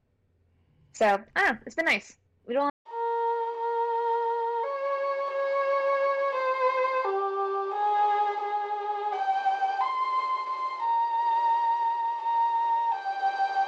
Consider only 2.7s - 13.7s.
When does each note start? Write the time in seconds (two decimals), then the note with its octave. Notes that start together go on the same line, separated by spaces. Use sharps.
2.89 A#4
3.59 A#4
4.63 C#5
5.32 C#5
6.35 C5
7.05 G4
7.74 G#4
8.42 G#4
9.13 G5
9.81 C6
10.50 C6
10.85 A#5
12.23 A#5
12.92 G5